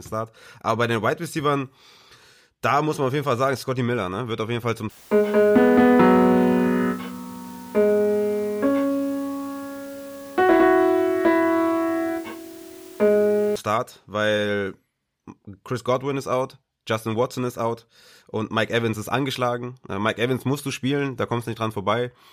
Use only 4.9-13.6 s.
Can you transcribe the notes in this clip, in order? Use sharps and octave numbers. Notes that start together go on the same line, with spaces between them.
G#3
G#3
B3
B3
F#3
G#3
C#4
F#4
E4
F#4
E4
G#3